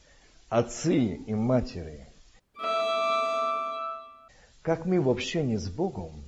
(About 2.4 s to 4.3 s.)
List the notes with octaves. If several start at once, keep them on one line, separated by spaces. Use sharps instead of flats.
E5 D6